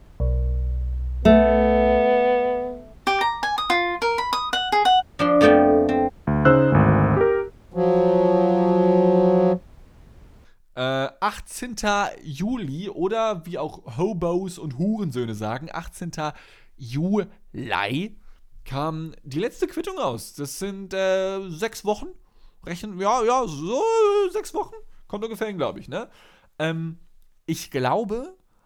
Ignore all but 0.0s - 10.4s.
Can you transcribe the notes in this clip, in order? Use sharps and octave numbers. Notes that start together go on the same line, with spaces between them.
B1
A3 B3
G4
A#5
G#5
D#6
F4
A#4
B5
D#6
F#5
G#4
F#5
F3 D4 C6
F2 F3 A3 B3 G5
C4
D2
C#3 D#4 C5 E6 F#6
G#1 D2
G4 A#4
F3 F#3